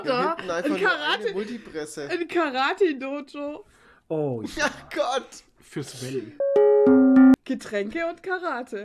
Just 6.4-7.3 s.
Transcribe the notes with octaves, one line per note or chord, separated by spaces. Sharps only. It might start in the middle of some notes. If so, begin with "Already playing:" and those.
Already playing: C#5
G#4
C4
C4